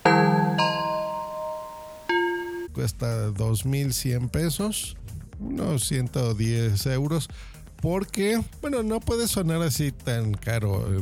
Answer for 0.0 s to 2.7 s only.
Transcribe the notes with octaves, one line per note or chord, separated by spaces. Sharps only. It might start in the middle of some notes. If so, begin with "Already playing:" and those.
D#3 F3 G3 E4 A5 G#6
D#5 A#5 C6
F4